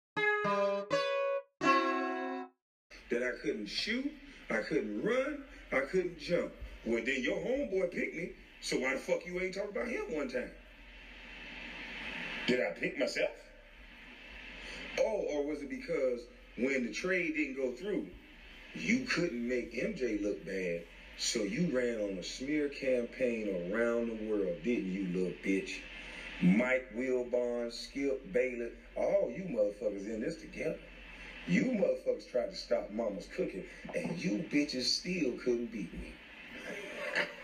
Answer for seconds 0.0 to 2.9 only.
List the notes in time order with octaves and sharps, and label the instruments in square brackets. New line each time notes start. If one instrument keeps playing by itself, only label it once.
[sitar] G#4
G3
B4 C#5
C4 E4 F#4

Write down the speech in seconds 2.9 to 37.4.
that I couldn't shoot, I couldn't run, I couldn't jump. Well, then your homeboy picked me, so why the fuck you ain't talking about him one time? Did I pick myself? Oh, or was it because when the trade didn't go through, you couldn't make MJ look bad, so you ran on a smear campaign around the world, didn't you, little bitch? Mike Wilbon, Skip Bayless, all you motherfuckers in this together. You motherfuckers tried to stop mama's cooking, and you bitches still couldn't beat me.